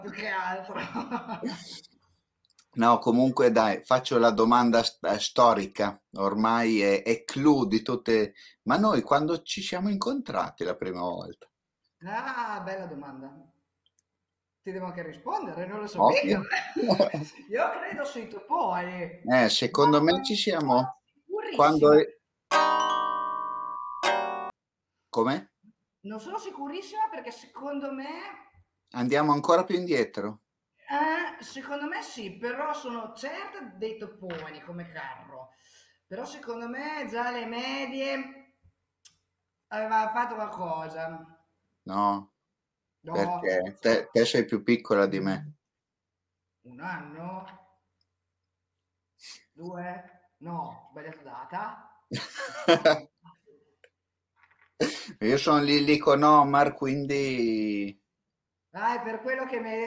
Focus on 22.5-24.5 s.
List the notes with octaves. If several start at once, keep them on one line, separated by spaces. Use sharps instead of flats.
D3 G3 B3 D#4 C#6
B5
B5
C6
D6
G3 A#3 C#4 F#4